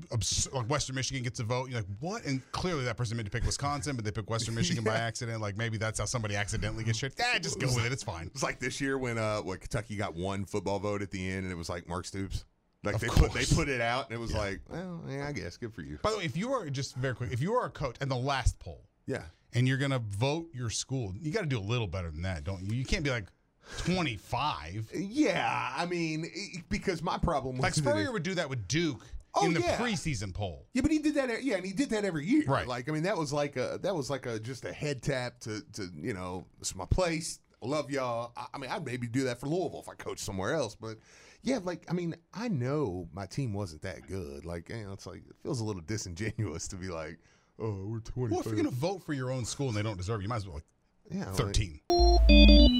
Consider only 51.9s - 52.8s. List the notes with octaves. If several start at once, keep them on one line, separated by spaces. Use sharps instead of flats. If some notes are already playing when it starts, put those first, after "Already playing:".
Already playing: F4 F5
A1
G#3 D4 D5
D4 D5
B3